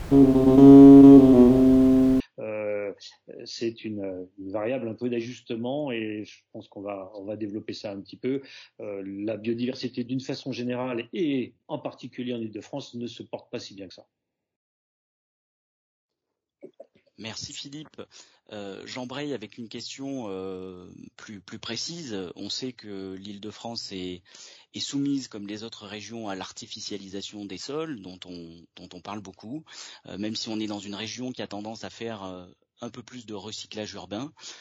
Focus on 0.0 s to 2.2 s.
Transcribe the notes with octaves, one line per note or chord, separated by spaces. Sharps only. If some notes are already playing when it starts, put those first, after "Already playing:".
C#3
C3
C3
C3
C#3
C#3
C3
B2
C3